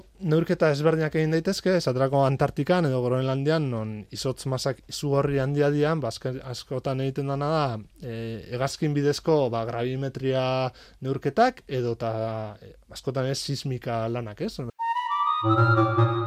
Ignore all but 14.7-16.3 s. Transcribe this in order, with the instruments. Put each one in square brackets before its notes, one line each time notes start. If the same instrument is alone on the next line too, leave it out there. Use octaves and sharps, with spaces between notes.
[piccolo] A#5
B5
D6
D#6
[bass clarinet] A2
[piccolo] E6
[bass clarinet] A#2 [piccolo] F6
[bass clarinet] A2 [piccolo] D6
[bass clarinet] A#2 [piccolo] D#6
[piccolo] D#6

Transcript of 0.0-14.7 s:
neurketa ezberdinak egin daitezke, esaterako Antartikan edo Groenlandian, non izotz masak izugarri handia dian, ba, askotan egiten dana da, e, egazkin bidezko ba, gravimetria neurketak, edo eta e, askotan ez sismika lanak, ez?